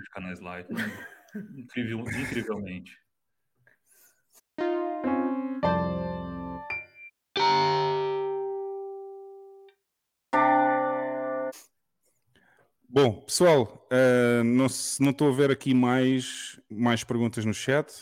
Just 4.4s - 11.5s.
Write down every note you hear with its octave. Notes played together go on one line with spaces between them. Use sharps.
D#4 F4
C4 C#4
C2 F2 C5 D5 A5
D7
G4 A#5
C3 D4 D5